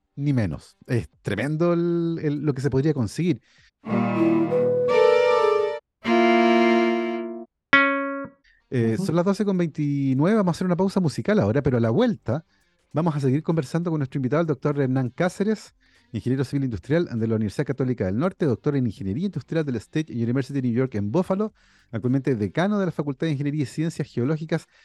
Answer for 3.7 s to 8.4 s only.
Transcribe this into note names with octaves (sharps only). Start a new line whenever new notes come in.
A#2 D#3 G3
E4
B4
A4 A#4 D5
G#4
A#3 E4 F4
C#4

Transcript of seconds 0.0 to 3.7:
ni menos. Es tremendo lo que se podría conseguir.